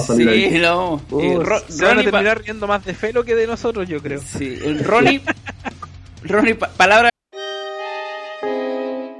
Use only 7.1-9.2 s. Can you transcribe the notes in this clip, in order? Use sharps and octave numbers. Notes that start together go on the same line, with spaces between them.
G4 D#5 G6 A#6
G#4 A5
C4 C#4 E4 G#4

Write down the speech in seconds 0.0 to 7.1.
a salir sí, ahí. no. Uh, Eh, Ro- se van a terminar riendo más de Felo que de nosotros, yo creo. Sí, el Ronnie. Ronnie, pa- palabra